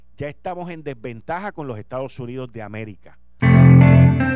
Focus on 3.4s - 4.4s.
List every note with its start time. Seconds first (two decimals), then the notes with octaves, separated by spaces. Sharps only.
3.42 F2 C3 A3
3.81 A3 D4
4.20 C4